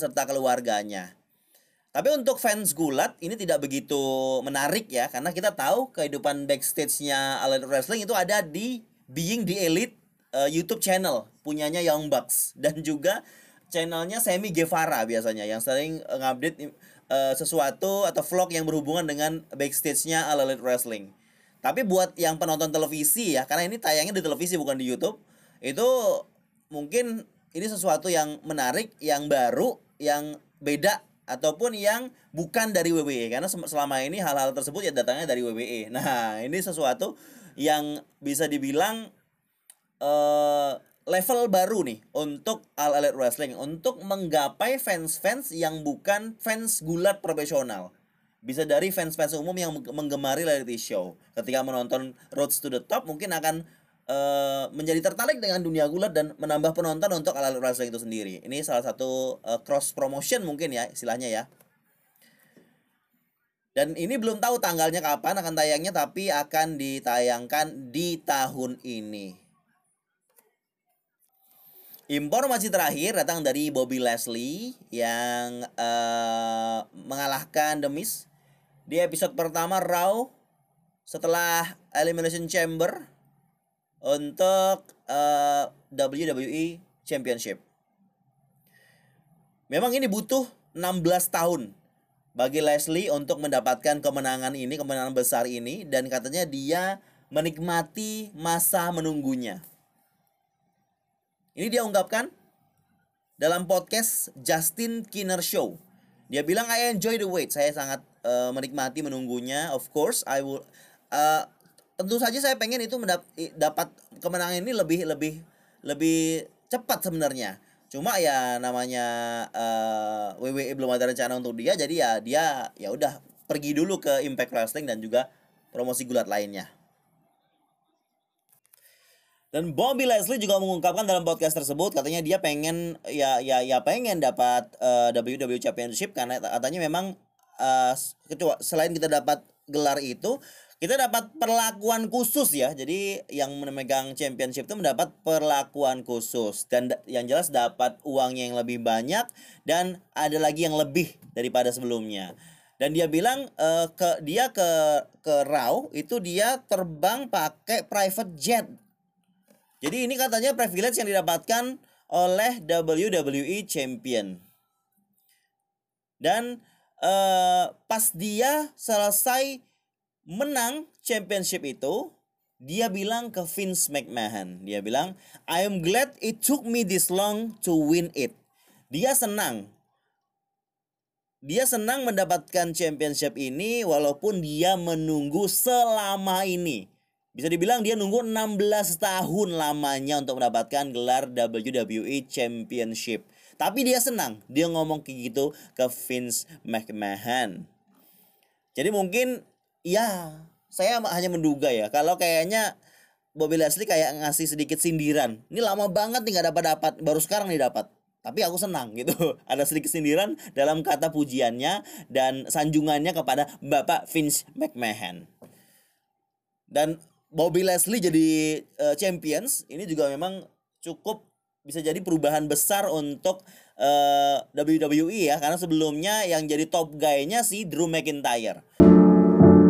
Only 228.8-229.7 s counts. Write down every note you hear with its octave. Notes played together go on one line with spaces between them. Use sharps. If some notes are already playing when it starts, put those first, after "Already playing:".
Already playing: F#2 F3 A3 D4
F#2 F3 A3 D4